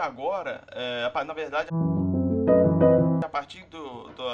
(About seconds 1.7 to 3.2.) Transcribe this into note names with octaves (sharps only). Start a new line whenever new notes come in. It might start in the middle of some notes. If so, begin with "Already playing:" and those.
Already playing: E3
F#2
F#2
C4
A3
F#2 B4 D#5
E3
C4 B4 D#5
E3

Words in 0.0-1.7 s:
agora, é, na verdade,